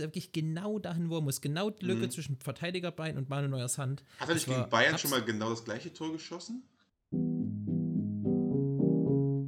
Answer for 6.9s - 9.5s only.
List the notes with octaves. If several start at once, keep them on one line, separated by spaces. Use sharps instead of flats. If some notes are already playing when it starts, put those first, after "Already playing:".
E3 G3 B3
G#2
E3 G3 B3
G#2
E3 G3 B3
C#3
E3 G3 A#3 C#4
C#3